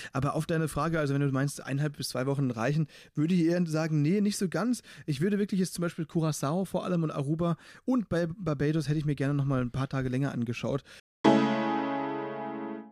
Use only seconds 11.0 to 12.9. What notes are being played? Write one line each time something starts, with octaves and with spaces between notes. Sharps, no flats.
C#3 G#3 A3 E4